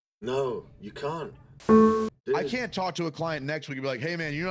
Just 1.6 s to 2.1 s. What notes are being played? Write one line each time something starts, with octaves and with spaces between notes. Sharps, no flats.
A3